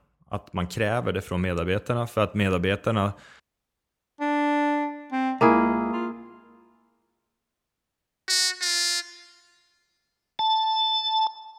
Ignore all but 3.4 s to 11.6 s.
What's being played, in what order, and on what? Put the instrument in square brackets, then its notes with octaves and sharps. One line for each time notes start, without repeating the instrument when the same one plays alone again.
[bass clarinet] D4
C4
[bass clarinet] C#2 [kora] A#3 E4 G#4
[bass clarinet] F4
[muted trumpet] F#4
F4
[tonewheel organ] A5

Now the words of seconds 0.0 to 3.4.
Att man kräver det från medarbetarna för att medarbetarna